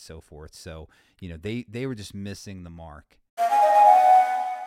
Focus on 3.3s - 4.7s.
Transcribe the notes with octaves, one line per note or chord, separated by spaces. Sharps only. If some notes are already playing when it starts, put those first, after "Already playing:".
F5
G#5
D#5
G#5
F#5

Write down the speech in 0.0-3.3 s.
so forth. So you know they they were just missing the mark.